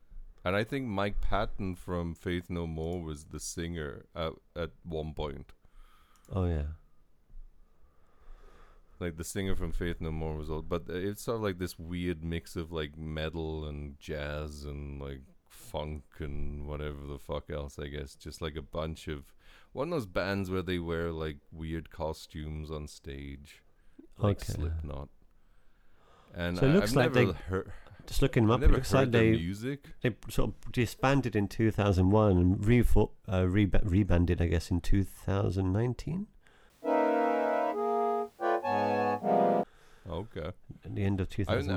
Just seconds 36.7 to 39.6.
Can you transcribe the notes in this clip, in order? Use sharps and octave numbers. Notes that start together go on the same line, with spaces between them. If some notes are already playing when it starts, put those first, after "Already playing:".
A#3 C#4 D#4 A#4 B4 E5
A#3 G#4
A3 F4 B4 C#5 D5 G5
G#2 B3 C#5 G#5 A5
C3 F3 G3 G#3 A#3 B3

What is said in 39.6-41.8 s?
Okay, At the end of I've, 2019.